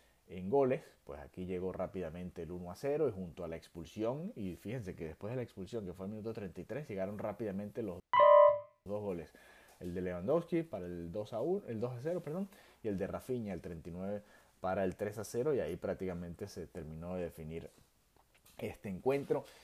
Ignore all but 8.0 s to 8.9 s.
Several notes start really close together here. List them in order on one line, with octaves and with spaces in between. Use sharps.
B5 C6 D5 D#5